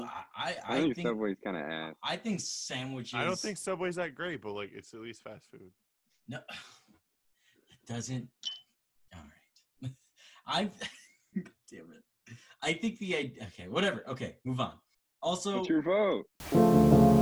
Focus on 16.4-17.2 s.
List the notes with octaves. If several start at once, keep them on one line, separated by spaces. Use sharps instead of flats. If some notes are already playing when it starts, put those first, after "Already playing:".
C#3 F3 A3
D2
C#3 F3 A3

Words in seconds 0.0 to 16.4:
see. I, I, I, I think, think. Subway's kind of ass. I think sandwiches. I don't think Subway's that great, but like it's at least fast food. No, it doesn't. All right. I. damn it. I think the idea. Okay, whatever. Okay, move on. Also, What's your vote?